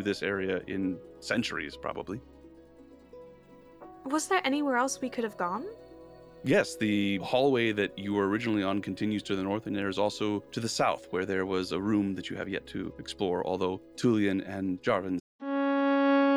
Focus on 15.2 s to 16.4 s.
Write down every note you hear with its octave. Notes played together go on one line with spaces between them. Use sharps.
C#4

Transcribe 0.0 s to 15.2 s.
this area in centuries, probably. Was there anywhere else we could have gone? Yes, the hallway that you were originally on continues to the north, and there is also to the south, where there was a room that you have yet to explore, although Tulian and Jarvan